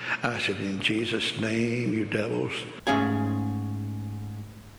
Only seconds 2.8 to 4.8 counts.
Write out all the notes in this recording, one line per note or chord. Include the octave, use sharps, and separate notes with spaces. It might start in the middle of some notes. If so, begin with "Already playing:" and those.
G#2 A3 C#4 G#4 F5 G#5